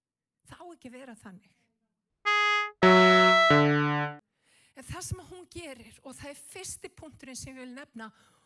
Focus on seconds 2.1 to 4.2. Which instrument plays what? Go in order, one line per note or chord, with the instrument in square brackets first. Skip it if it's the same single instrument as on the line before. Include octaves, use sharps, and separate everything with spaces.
[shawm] G#4
[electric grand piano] F#3 [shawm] E5
[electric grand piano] D3